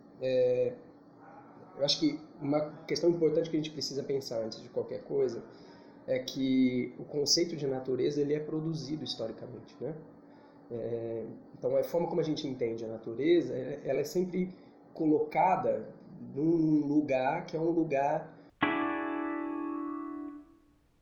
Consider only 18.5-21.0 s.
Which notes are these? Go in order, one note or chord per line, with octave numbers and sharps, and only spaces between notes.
D4 E4 F#4 G#4 D5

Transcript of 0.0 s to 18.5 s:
é eu acho que uma questão importante que a gente precisa pensar antes de qualquer coisa é que o conceito de natureza ele é produzido historicamente, né? É, então a forma como a gente entende a natureza, ela é sempre colocada num lugar que é um lugar